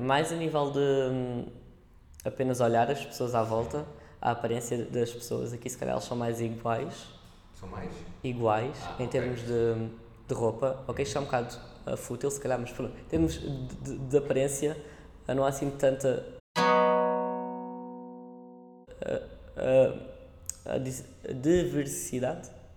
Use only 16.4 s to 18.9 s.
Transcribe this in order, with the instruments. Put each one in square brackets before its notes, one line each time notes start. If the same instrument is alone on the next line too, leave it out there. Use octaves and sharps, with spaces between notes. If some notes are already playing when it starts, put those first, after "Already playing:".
[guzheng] F#3 B3 C#5 D#5 B5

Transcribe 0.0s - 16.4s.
Mais a nível de hum, apenas olhar as pessoas à volta, a aparência das pessoas, aqui se calhar elas são mais iguais, São mais? iguais Ah, em ok. termos de, de roupa. Ok, isto é um bocado uh, fútil, se calhar, mas pronto, em termos de, de- de aparência, não há assim tanta